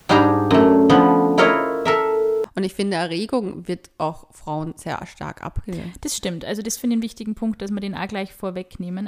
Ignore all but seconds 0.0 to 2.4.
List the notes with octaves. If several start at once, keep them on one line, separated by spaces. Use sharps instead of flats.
G#2 G3 D4 G4 G#4 A#5
F#2 A3
D3 F3 B3
E4 F4 A#4 C#5 D#5
A4 A#4 E5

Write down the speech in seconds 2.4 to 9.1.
Und ich finde, Erregung wird auch Frauen sehr stark abgelehnt. Das stimmt. Also das finde ich einen wichtigen Punkt, dass wir den auch gleich vorwegnehmen.